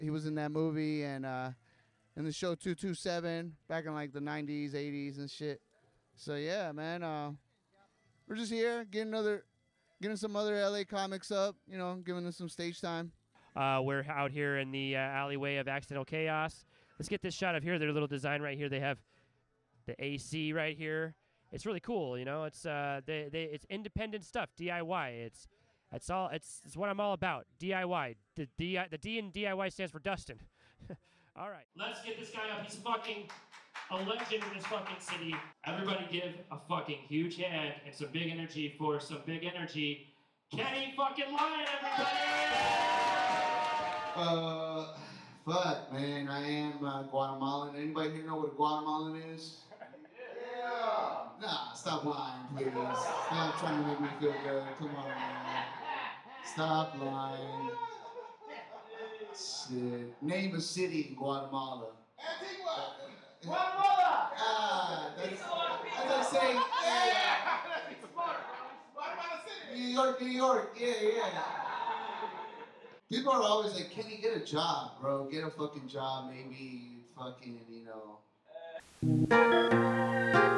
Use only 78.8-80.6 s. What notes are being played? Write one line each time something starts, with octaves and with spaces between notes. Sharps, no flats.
B2 D#3
A#3 A#4 B4 D5 G#5
F4 E5 G#6
A#2 C5 G5 A#5
F4 G4 G#4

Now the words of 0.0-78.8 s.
He was in that movie and uh, in the show Two Two Seven back in like the '90s, '80s and shit. So yeah, man. Uh, we're just here getting another, getting some other LA comics up. You know, giving them some stage time. Uh, we're out here in the uh, alleyway of Accidental Chaos. Let's get this shot of here. Their little design right here. They have the AC right here. It's really cool. You know, it's uh, they, they it's independent stuff, DIY. It's it's all it's, it's what I'm all about. DIY. The D the D in DIY stands for Dustin. all right. Let's get this guy up. He's fucking a legend in this fucking city. Everybody give a fucking huge hand and some big energy for some big energy. Kenny fucking Lion, everybody! Uh, fuck, man. I am uh, Guatemalan. Anybody here know what a Guatemalan is? Yeah. Nah, stop lying, please. Stop trying to make me feel good. Come on, man. Stop lying. Shit. Name a city in Guatemala. Antigua. Guatemala. Ah, that's, that's like saying, yeah. Guatemala City. New York, New York. Yeah, yeah. People are always like, "Can you get a job, bro? Get a fucking job, maybe fucking, you know,